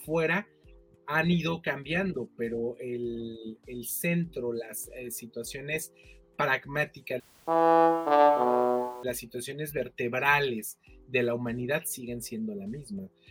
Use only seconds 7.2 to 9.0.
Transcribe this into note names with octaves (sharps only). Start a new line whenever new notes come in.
E3
D3
B2